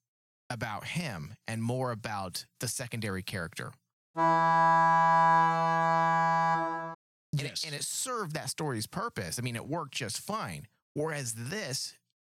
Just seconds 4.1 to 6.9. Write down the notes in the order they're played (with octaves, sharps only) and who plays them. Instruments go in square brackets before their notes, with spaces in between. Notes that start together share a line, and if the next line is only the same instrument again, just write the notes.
[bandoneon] E3 E4